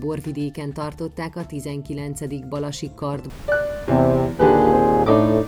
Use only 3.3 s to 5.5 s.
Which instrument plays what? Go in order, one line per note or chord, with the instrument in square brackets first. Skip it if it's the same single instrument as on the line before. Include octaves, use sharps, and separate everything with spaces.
[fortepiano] D5 F#6
[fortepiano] E2 [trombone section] C3
[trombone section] D#2 A#2 G#4 [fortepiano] D3 G4 B4
[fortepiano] C4
[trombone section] A2 [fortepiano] D4 D#4 D6